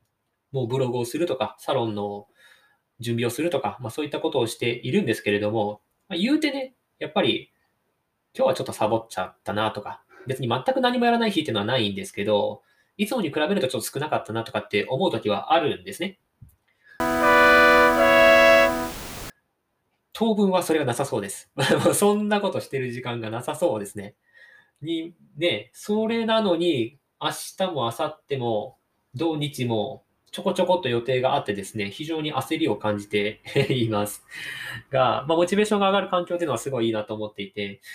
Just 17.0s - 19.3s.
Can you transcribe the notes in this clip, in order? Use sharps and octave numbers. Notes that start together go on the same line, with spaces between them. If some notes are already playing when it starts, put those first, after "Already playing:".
Already playing: B3 E4
B4 D5
C#5 E5